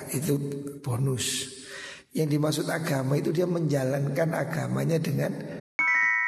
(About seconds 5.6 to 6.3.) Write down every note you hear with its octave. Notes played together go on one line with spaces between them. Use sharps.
B5 E6 G6 C#7
B6
A#6
B6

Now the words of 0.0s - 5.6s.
itu bonus yang dimaksud agama itu dia menjalankan agamanya dengan